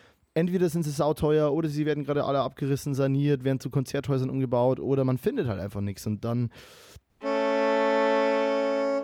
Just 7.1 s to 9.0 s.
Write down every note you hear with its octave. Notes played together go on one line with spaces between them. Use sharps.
A3 C#4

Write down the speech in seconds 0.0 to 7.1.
entweder sind sie sauteuer oder sie werden gerade alle abgerissen, saniert, werden zu Konzerthäusern umgebaut oder man findet halt einfach nichts. Und dann